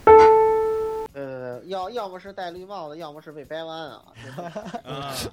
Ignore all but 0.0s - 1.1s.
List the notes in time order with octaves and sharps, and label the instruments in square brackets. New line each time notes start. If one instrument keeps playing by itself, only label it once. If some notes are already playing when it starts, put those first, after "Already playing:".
[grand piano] A4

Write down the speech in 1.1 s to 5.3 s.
呃，要要么是戴绿帽子，要么是被掰弯啊，啊，